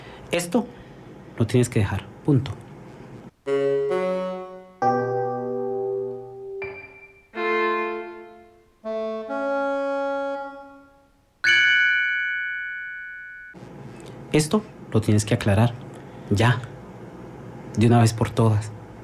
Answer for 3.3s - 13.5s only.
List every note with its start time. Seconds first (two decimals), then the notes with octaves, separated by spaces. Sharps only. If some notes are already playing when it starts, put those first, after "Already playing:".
3.47 C#3
3.90 F#3
4.82 B2 G4
6.62 D7
7.34 A3 F4
8.84 A3
9.29 C#4
11.44 F#6 G#6 A6 C#7 D7 F#7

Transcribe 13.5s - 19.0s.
Esto lo tienes que aclarar, ya, de una vez por todas,